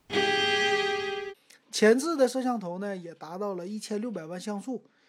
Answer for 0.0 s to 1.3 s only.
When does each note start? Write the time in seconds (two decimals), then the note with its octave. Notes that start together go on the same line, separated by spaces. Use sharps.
0.11 G4 G#4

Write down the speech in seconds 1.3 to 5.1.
前置的摄像头呢，也达到了一千六百万像素，